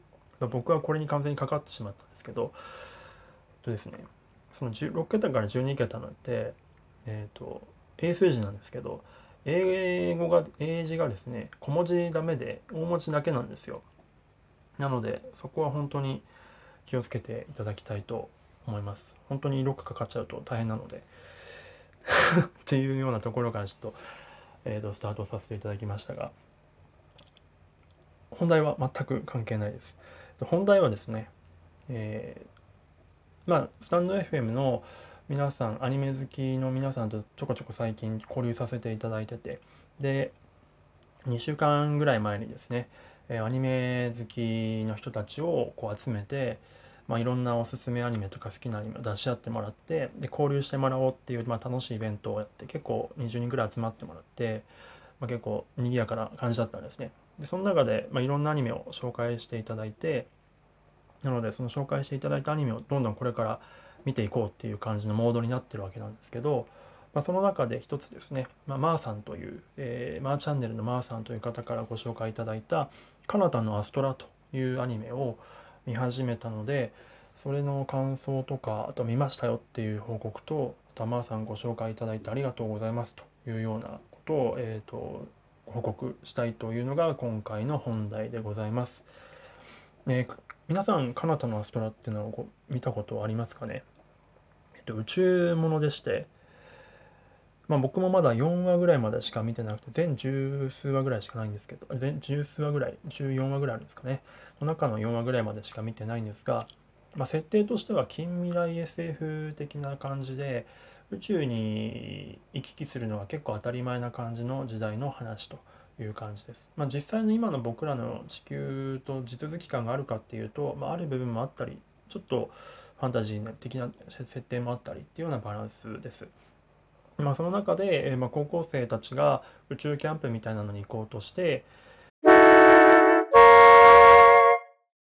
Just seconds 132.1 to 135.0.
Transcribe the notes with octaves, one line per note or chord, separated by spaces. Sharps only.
D#4 E4 F#4 A4
A#4 C#5 F5 C#6